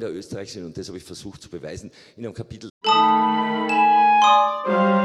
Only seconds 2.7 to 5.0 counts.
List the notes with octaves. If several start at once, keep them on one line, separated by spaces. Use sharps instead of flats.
D#3 A3 A4 A5 B5 D#6
G#5 E7
D5 C6 D#6
F#3 G3 C5 F5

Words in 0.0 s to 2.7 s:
der österreichischen, und das habe ich versucht zu beweisen, in einem Kapitel,